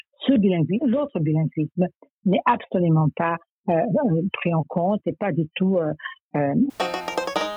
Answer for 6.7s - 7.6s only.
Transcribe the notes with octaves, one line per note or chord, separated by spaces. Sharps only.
F3 C4 D#4 F#4
F#4
A#4
C5
C#5
G#3 A#4
D#4